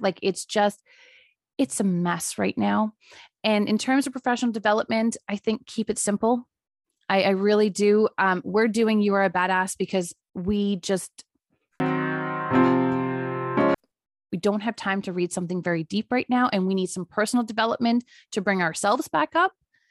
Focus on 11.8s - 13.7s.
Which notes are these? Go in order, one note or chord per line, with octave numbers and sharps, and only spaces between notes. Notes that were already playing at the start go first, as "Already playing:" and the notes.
Already playing: D#3 F#3 C4 D#4 F#4
C3 F3 C4
F3 G#3 C#4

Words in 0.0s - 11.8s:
Like it's just, it's a mess right now. And in terms of professional development, I think keep it simple. I, I really do. Um, we're doing You Are a Badass because we just